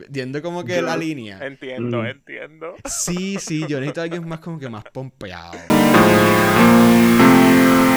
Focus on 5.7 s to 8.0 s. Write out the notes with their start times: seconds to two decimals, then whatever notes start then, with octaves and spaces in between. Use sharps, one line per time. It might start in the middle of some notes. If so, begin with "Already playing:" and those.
Already playing: D3 G3 A#3 D#4
5.94 A2 F3 G#3
6.56 A#2 F3 A#3
7.19 C3 F3 A3 C4